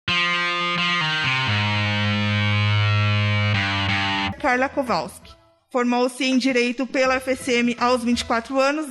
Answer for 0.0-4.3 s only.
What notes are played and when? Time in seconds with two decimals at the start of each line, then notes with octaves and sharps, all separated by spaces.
0.09 F3
0.78 F3
1.01 D#3
1.24 C3
1.47 G#2
3.54 G2
3.89 G2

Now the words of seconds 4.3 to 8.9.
Carla Kowalski. Formou-se em Direito pela FSM aos 24 anos,